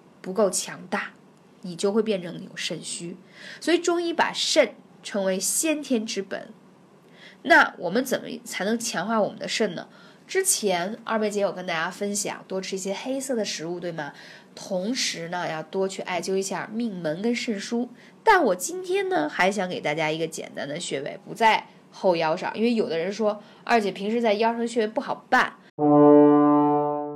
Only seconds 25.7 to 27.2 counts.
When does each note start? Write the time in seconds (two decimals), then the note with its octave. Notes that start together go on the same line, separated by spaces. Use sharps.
25.80 D3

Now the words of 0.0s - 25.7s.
不够强大，你就会变成有肾虚。所以中医把肾称为先天之本。那我们怎么才能强化我们的肾呢？之前二妹姐有跟大家分享，多吃一些黑色的食物，对吗？同时呢，要多去艾灸一下命门跟肾腧。但我今天呢，还想给大家一个简单的穴位，不在后腰上，因为有的人说二姐平时在腰上穴位不好办。